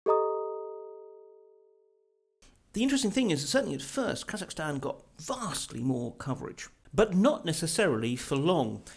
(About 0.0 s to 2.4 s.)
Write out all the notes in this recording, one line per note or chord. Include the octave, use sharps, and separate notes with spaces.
G4 A4 D#5 A#5 D#6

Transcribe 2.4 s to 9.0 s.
the interesting thing is certainly at first Kazakhstan got vastly more coverage. But not necessarily for long.